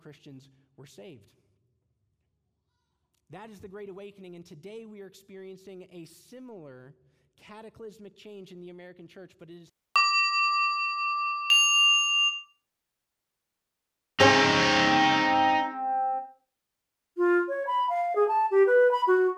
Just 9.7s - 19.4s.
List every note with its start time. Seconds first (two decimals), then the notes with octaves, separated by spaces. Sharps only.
9.96 D6
11.50 F7
14.20 G#3 C4 C#4 D#4 C#5
17.17 F4
17.49 C#5
17.67 B5
17.89 F5
18.16 G#4
18.28 A5
18.51 G4
18.67 B4
18.91 B5
19.07 F#4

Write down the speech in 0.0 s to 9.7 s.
Christians were saved. That is the Great Awakening, and today we are experiencing a similar cataclysmic change in the American church, but it is